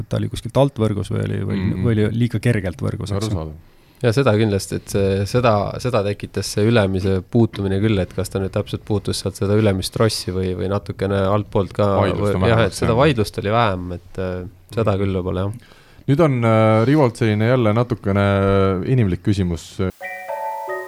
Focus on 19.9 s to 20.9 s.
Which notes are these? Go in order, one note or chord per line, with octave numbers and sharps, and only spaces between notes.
C#5 F#5 A#6 B6 D7
C#5 D5 E5 A5 A#5
F#4 D5 D#6 A#6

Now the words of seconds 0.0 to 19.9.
et ta oli kuskilt alt võrgus või oli, või mm. -hmm. või oli liiga kergelt võrgus, eks ju. ja seda kindlasti, et see, seda, seda tekitas see ülemise puutumine küll, et kas ta nüüd täpselt puutus sealt seda ülemist trossi või, või natukene altpoolt ka. Jah, et seda vaidlust oli vähem, et äh, seda küll võib-olla jah. Nüüd on äh, Rivolt selline jälle natukene äh, inimlik küsimus,